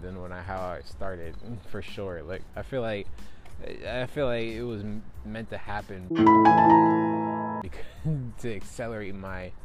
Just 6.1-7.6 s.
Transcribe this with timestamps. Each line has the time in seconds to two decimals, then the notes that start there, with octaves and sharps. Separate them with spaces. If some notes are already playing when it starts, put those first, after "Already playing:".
Already playing: E3
6.18 A2
6.26 B5
6.34 A2
6.45 E3 G#5
6.58 A5
6.65 E3
6.70 A#5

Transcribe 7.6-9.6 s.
because to accelerate my